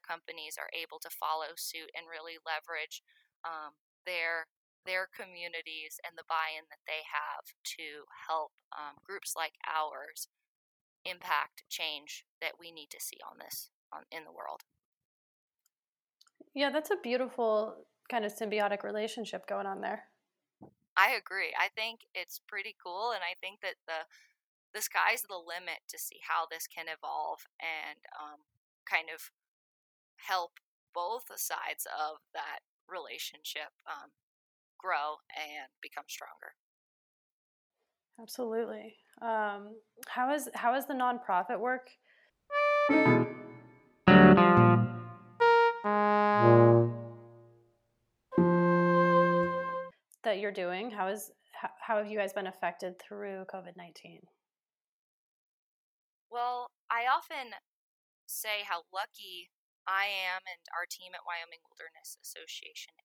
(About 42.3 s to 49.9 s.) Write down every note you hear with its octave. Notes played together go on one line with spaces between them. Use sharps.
D5
C#4 D#4 A4
B2 E3 G#3
D2 F#3 G3
F3
A#2
A#4
G#3
A#2
F3 C5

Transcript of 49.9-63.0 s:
that you're doing? How is how, how have you guys been affected through COVID nineteen? Well, I often say how lucky I am and our team at Wyoming Wilderness Association